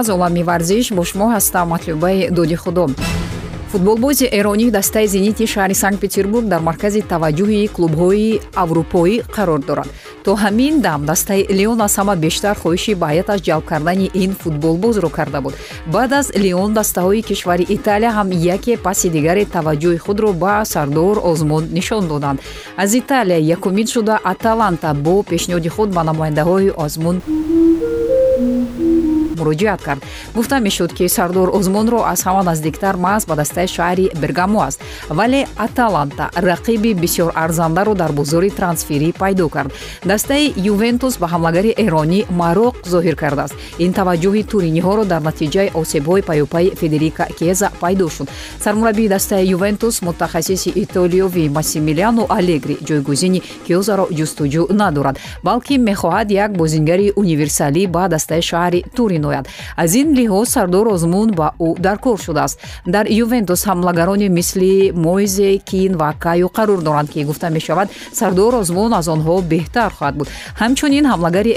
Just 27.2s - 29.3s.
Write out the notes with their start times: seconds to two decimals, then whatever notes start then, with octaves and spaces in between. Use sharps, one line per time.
27.27 D#4
27.48 E4
27.80 A#4
28.08 C5
28.38 B3
28.78 E4
29.02 D#4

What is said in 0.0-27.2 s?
аз олами варзиш бо шумо ҳастам матлубаи доди худо футболбози эронӣ дастаи зенити шаҳри санкт петербург дар маркази таваҷҷӯҳи клубҳои аврупоӣ қарор дорад. То ҳамин дам дастаи леон аз ҳама бештар хоҳиши ба ҳайаташ ҷалб кардани ин футболбозро карда буд. Баъд аз леон дастаҳои кишвари италия ҳам яке паси дигаре таваҷҷӯҳи худро ба сардор озмон нишон доданд. Аз италия якумин шуда аталанта бо пешниҳоди худ ба намояндаҳои озмон